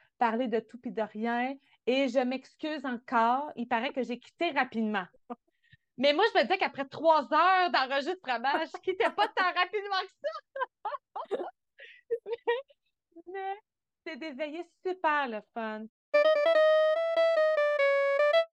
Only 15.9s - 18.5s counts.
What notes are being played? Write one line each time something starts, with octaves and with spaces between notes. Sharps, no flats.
D5
D#5
D5
E5
D#5
E5
E5
D#5
D5
C#5
D5
E5